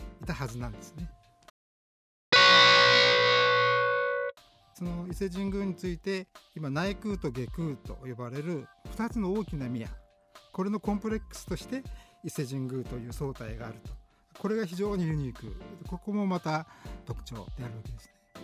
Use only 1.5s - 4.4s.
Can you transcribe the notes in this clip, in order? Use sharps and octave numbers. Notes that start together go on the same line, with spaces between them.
B4 C#5